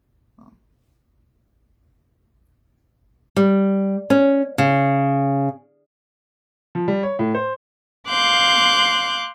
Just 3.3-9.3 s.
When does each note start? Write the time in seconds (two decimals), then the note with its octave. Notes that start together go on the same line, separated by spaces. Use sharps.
3.36 G3
4.10 C#4
4.58 C#3
6.75 F3
6.88 G3
7.03 C#5
7.19 A2
7.35 C5
8.08 F5 C6 D6 F#6 G6